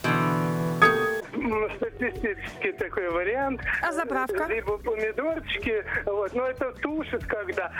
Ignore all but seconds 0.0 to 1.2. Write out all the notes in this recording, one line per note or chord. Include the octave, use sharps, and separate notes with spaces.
B2 D3 E3 E4 C5
A3 A#3 G4 D#6 G#6 C#7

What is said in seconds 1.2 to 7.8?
статистический такой вариант. А заправка? Либо помидорчики, вот, но это тушит когда.